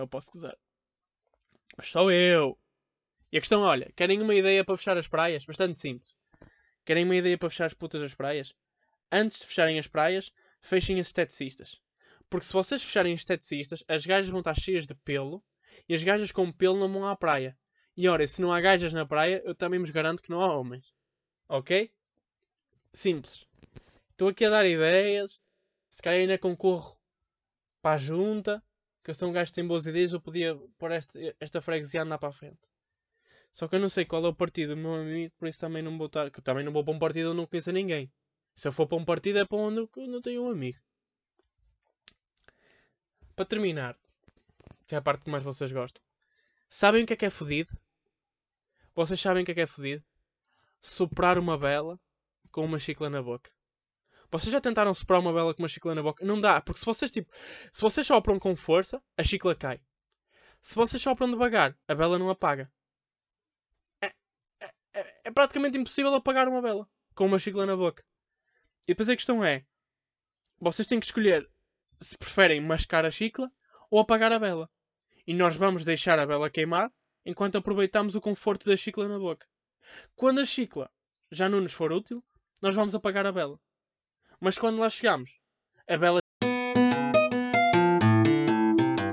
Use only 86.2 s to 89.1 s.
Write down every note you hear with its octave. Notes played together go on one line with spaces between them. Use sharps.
B3
B3
C#3
D#5
B3
F5
F3
A2
D3
A2
C3
G2